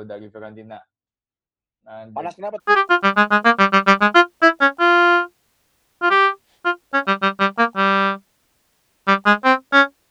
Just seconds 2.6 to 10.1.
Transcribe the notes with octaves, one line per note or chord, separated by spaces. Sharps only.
G#4
G4
F4
G3
G#3
G#3
A#3
G3
G3
G3
G#3
F4
E4
C#4
F4
F4
G4
F4
C#4
G3
G3
G3
A#3
G3
G3
G#3
C4
C#4